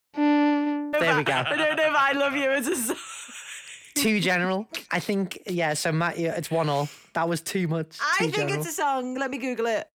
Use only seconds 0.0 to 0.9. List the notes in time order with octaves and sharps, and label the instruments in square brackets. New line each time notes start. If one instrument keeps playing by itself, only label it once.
[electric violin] D4